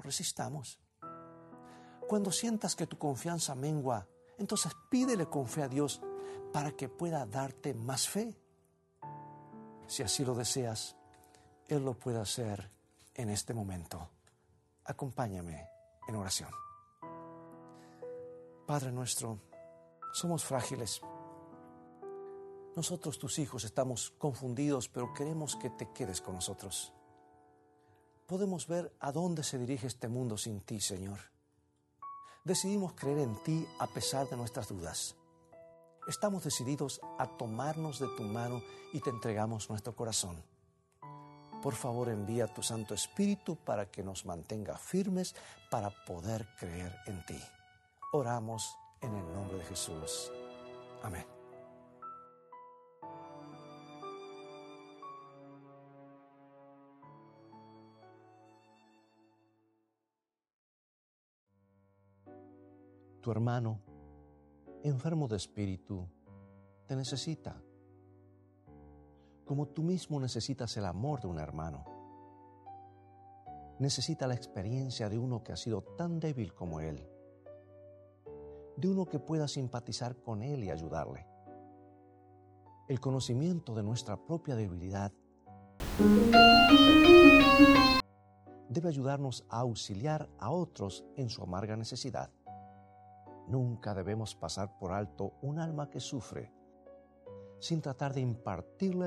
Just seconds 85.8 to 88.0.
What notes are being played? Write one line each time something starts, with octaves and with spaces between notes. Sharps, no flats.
G#3
A#3
A#3 F5
C4
C#4 D#5
D#4
F4 D#5
C#4
C4 C#5
C#4
C4 C5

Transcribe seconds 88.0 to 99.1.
debe ayudarnos a auxiliar a otros en su amarga necesidad. Nunca debemos pasar por alto un alma que sufre sin tratar de impartirle